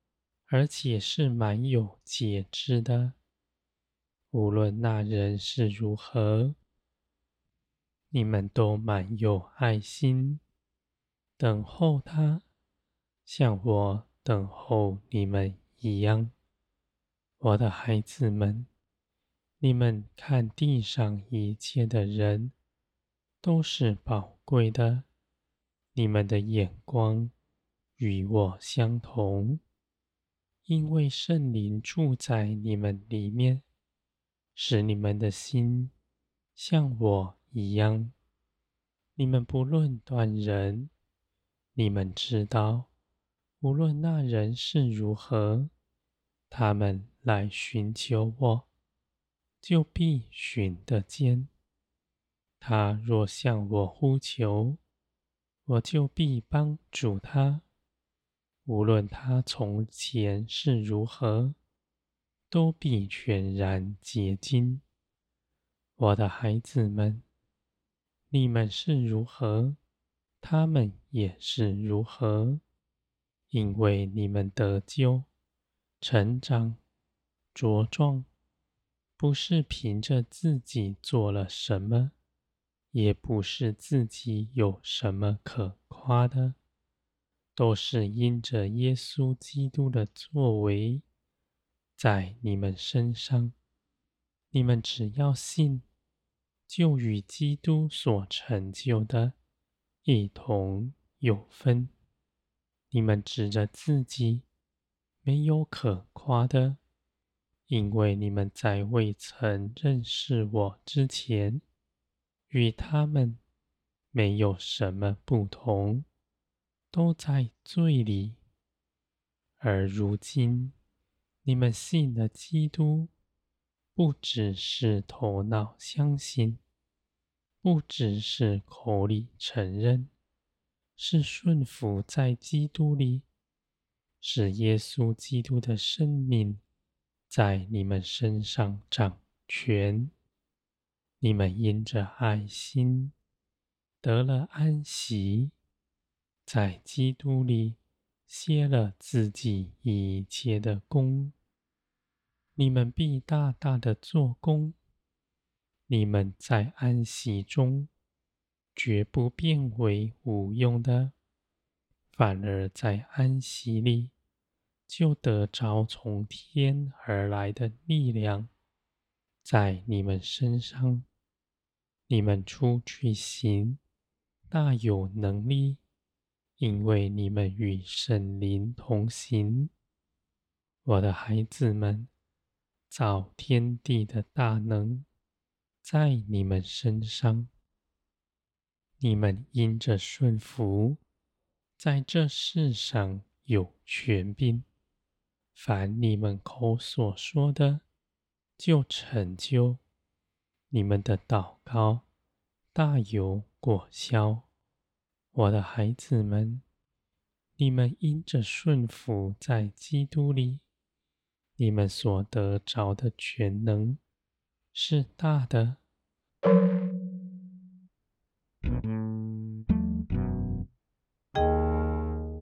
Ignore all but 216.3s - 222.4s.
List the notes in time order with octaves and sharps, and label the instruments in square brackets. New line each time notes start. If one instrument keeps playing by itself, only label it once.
[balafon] F3 F#3 A#4 C#5
[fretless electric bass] D#1 A#1 B2
A2
D#2 F3 G3 A3
E1 F#2 B2
[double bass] D#2 [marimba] G#4 D#5 G5